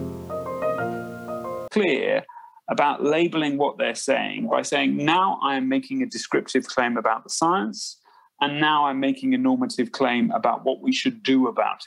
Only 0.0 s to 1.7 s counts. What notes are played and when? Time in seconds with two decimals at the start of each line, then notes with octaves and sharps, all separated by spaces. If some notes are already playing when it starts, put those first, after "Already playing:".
Already playing: F2 C3 G#3
0.30 D#5 D#6
0.45 C5 C6
0.62 D#5 D#6
0.78 A#2 F3 A#3 F5 F6
1.28 D#5 D#6
1.44 C5 C6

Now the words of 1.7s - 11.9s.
clear about labeling what they're saying by saying, now I am making a descriptive claim about the science, and now I'm making a normative claim about what we should do about